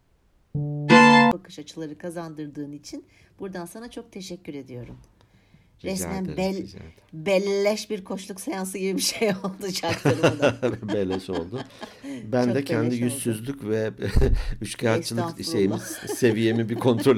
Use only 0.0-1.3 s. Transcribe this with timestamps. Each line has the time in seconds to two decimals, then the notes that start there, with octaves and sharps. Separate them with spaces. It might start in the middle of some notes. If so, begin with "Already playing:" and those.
0.55 D3
0.90 A#3 B4 A5 C6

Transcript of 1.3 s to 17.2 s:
bakış açıları kazandırdığın için buradan sana çok teşekkür ediyorum. Rica Resmen ederim, bel, belleş bir koçluk seansı gibi bir şey oldu çaktırmadan. beleş oldu. Ben Çok de kendi oldu. yüzsüzlük ve üçkağıtçılık Estağfurullah. şeyimi, seviyemi bir kontrol